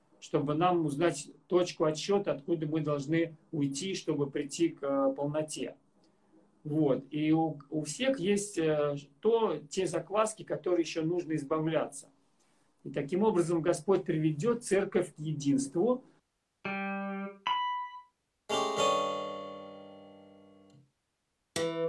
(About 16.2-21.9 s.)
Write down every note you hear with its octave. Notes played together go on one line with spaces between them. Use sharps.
G3
B5
G#3 A3 C#4 D#4 G4
G2 D#3 C#4 A4 C#5 D#6
E3